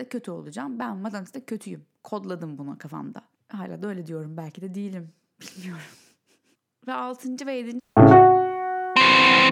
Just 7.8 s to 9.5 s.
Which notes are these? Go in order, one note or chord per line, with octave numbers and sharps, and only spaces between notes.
A2 C#3
F#4
E3 C4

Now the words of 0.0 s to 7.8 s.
de kötü olacağım. Ben matematikte kötüyüm. Kodladım bunu kafamda. Hala da öyle diyorum. Belki de değilim. Bilmiyorum. ve 6. ve 7.